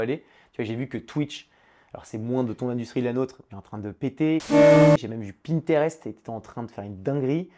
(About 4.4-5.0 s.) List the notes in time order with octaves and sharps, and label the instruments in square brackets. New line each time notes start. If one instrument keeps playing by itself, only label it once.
[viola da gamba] D#3 [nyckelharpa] D4